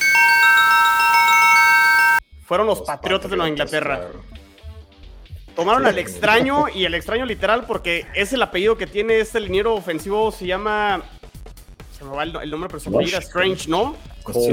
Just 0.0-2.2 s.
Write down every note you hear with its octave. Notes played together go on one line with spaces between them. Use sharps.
G6 C#7
A#5
G6
E6
E6
A#5
E6
A#5
A#5 C#7
E6 C#7
A#5
G6 C#7
G6
G6
A#5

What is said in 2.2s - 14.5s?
fueron los, Patriotas de Nueva Inglaterra. claro. Tomaron al extraño y el extraño literal porque es el apellido que tiene este liniero ofensivo, se llama... Se me va el, el nombre, pero se me olvida, Strange, ¿no?